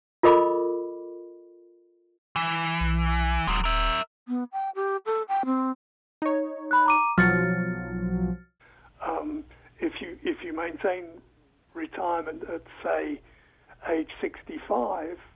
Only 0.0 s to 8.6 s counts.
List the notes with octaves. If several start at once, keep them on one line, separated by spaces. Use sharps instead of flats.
F4 A4 A#4 D#5 B5 D6
E3
B1
D#1 F#3 G#3
A#4 E5
B3
G5
G4
A4
G5
C4
D#4 C#5
B5 F#6
A#5 D6 D#7
B1 F3 F#3 F6 A6 C#7